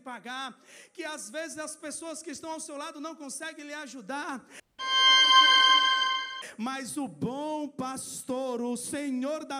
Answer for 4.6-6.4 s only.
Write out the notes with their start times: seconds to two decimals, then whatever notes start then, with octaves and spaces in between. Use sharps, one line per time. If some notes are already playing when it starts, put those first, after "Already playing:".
4.84 C6 G6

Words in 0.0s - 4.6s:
pagar, que às vezes as pessoas que estão ao seu lado não conseguem lhe ajudar,